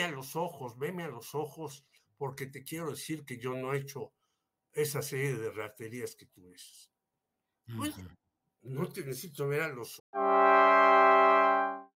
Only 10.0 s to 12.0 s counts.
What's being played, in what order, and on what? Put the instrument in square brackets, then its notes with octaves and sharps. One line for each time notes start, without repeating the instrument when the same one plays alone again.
[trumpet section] G3 C#4 G4 E5 G5 C6